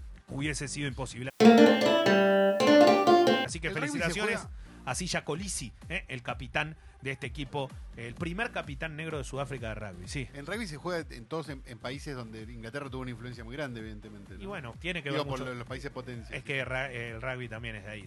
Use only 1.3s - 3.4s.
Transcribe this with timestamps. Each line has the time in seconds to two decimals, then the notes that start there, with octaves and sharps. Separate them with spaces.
1.40 A3
1.45 A#3
1.58 D4
1.66 C4
1.81 D4
1.86 E4
2.06 G3
2.60 C4
2.67 D4
2.81 F4
2.87 G4
3.07 F4
3.27 C4